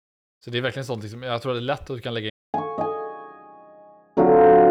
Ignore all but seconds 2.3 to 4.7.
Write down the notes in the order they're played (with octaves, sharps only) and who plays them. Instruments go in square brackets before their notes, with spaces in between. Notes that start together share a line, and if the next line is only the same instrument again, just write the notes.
[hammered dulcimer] G#5 C#6
D#5 G#5
D3 F#3 C4 F4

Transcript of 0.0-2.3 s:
Så det är verkligen sånt, liksom, jag tror det är lätt att du kan lägga